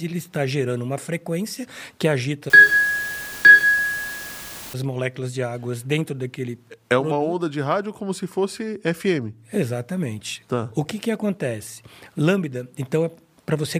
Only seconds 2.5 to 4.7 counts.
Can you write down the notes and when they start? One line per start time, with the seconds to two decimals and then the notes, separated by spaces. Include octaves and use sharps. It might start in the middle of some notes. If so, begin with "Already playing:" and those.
2.53 G#6
3.45 G#6